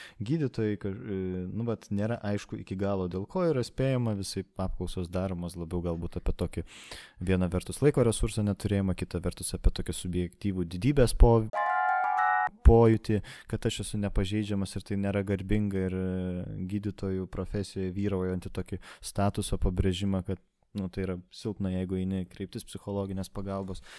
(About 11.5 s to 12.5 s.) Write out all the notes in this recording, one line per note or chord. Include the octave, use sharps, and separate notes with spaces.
D#5 F5 G#5 C6 A6
F#5 F6
G5
F#5 G#5 B5 D6
G#5 E6 F#6 A#6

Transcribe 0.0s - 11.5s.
gydytojai, e, nu, bet nėra aišku iki galo, dėl ko yra spėjama, visai apklausos daromos labiau galbūt apie tokį vieną vertus laiko resursą neturėjimą, kitą vertus apie tokį subjektyvų didybės po,